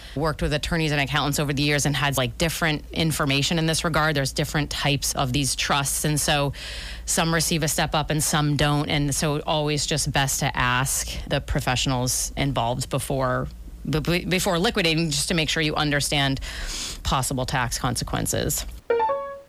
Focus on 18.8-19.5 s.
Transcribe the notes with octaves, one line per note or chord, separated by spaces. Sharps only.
A#4
A5
C#5